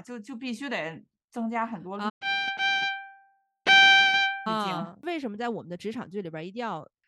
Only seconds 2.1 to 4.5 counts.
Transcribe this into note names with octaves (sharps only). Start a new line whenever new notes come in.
G5
G5
G5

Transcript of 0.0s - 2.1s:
就就必须得增加很多滤镜？